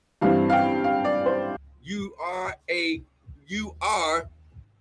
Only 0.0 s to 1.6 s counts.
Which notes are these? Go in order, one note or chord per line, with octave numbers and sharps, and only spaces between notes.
G2 E3 G3 C4 F5
F5
G5
F5
D5
C5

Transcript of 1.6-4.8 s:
you are a you are